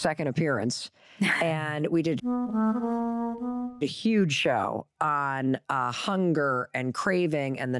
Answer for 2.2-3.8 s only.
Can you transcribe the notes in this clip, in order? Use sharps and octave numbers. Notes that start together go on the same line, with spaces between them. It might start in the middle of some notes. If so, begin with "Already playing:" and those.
B3
G#3
A3
B3
A#3
B3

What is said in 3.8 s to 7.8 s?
a huge show on uh, hunger and craving and the